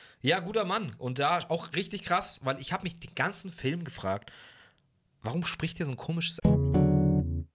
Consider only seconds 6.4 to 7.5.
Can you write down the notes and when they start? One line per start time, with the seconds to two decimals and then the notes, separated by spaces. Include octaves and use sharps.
6.44 E2 C#3 E3 G#3
6.74 D3 F#3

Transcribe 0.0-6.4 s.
ja, guter Mann. Und da auch richtig krass, weil ich habe mich den ganzen Film gefragt, warum spricht der so ein komisches.